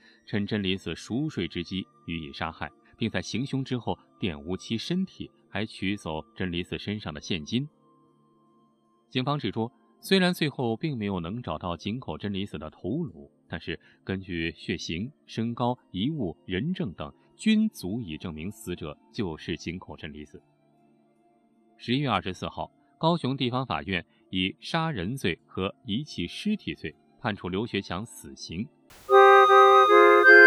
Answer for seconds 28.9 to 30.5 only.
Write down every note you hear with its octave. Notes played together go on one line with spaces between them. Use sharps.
G4 C5 D#6
G4 C5
F4 G#4 C5
F4 G#4 C5 G6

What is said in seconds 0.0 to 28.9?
趁真理子熟睡之机予以杀害，并在行凶之后玷污其身体，还取走真理子身上的现金。警方指出，虽然最后并没有能找到井口真理子的头颅，但是根据血型、身高、遗物、人证等，均足以证明死者就是井口真理子。十一月二十四号，高雄地方法院以杀人罪和遗弃尸体罪判处刘学强死刑。